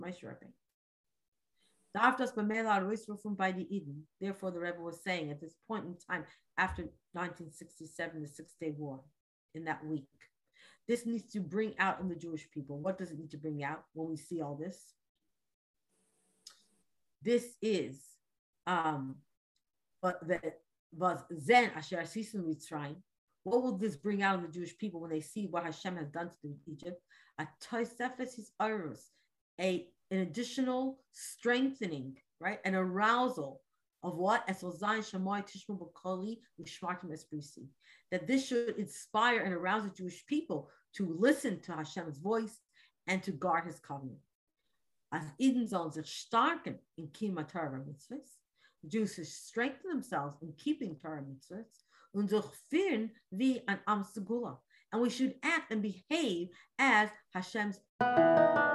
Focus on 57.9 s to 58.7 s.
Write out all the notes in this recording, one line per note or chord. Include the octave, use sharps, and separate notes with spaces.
B3
E3
D#4
D4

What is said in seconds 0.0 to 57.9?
my Rebbe. Therefore, the Rebbe was saying at this point in time after 1967, the Six Day War, in that week, this needs to bring out in the Jewish people. What does it need to bring out when we see all this? This is um but that was Zen Asher Sisim Mitzrayim. What will this bring out in the Jewish people when they see what Hashem has done to Egypt? A Toisefes Iris, a an additional strengthening, right? An arousal of what? That this should inspire and arouse the Jewish people to listen to Hashem's voice and to guard his covenant. As Eden sollen sich starken in Kima Torah mitzvahs, the Jews should strengthen themselves in keeping Torah mitzvahs, And we should act and behave as Hashem's